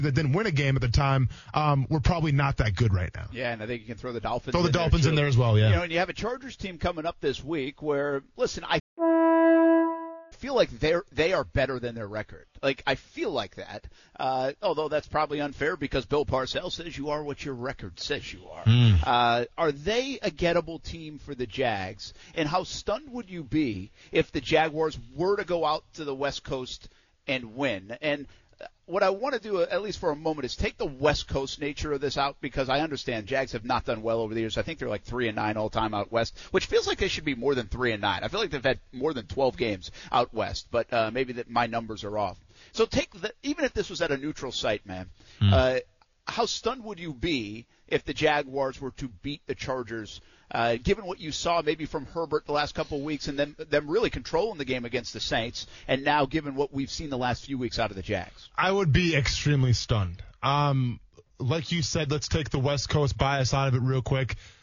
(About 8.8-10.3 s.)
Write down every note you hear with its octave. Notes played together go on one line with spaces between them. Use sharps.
E4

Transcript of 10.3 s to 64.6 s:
feel like they're they are better than their record. Like I feel like that. Uh, although that's probably unfair because Bill Parcells says you are what your record says you are. Uh, are they a gettable team for the Jags? And how stunned would you be if the Jaguars were to go out to the West Coast and win? And what I want to do, at least for a moment, is take the West Coast nature of this out because I understand Jags have not done well over the years. I think they're like three and nine all time out west, which feels like they should be more than three and nine. I feel like they've had more than twelve games out west, but uh, maybe that my numbers are off. So take the even if this was at a neutral site, man. Uh, how stunned would you be if the Jaguars were to beat the Chargers, uh, given what you saw maybe from Herbert the last couple of weeks and them, them really controlling the game against the Saints, and now given what we've seen the last few weeks out of the Jags? I would be extremely stunned. Um, like you said, let's take the West Coast bias out of it real quick,